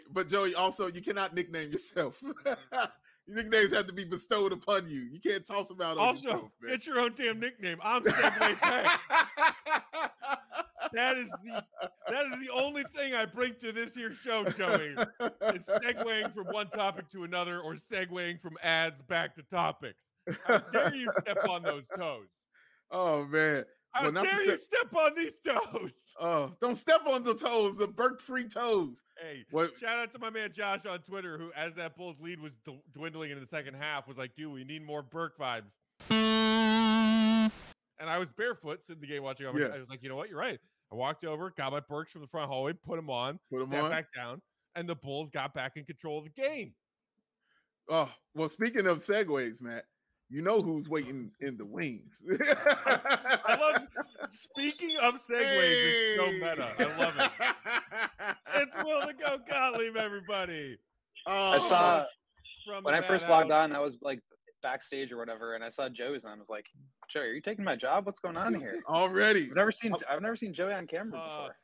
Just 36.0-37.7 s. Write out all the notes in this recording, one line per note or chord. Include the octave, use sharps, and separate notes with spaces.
A3